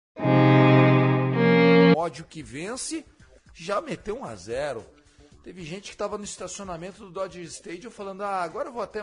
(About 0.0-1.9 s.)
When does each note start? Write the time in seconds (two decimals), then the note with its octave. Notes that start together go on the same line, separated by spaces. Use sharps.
0.20 C3 F3 G#3 D#4
1.33 F3 A#3 C#4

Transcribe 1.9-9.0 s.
ódio que vence, já meteu um a zero. Teve gente que estava no estacionamento do Dodger Stadium falando: ah, agora eu vou até